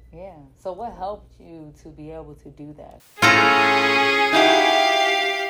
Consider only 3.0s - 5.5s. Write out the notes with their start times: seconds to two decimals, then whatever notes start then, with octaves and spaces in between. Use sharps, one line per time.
3.22 A2 C#4 F4 G#4 A4 A#5
4.33 D#4 E4 F#4 G4 F5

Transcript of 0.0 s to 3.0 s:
Yeah. So what helped you to be able to do that?